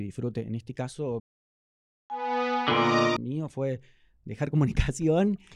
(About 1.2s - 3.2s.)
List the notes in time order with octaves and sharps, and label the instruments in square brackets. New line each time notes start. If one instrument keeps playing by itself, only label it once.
[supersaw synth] B3 [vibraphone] G#5
[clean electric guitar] A#2 D3 [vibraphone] F4 [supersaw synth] D#5 A#5 D6